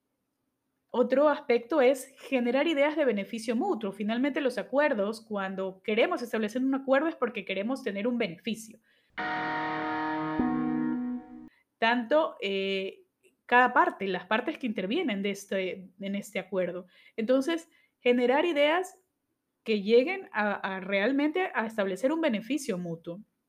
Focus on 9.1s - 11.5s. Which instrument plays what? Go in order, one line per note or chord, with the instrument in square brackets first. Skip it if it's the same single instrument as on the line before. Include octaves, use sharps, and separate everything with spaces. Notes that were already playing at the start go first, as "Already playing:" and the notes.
[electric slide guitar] D#4 A#4 F#5
[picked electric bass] B3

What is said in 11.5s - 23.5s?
tanto eh, cada parte, las partes que intervienen de este, en este acuerdo. Entonces, generar ideas que lleguen a, realmente a establecer un beneficio mutuo.